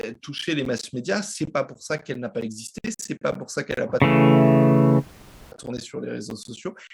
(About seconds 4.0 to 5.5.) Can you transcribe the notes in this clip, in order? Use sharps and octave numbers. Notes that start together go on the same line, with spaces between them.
C#3 E3 A3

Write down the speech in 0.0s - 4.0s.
toucher les masses médias. C'est pas pour ça qu'elle n'a pas existé, c'est pas pour ça qu'elle n'a pas